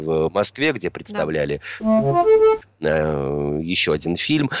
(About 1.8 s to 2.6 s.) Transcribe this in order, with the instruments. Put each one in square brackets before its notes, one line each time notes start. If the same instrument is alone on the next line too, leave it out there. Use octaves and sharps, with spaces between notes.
[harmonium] A3
C#3
F4
A4
A4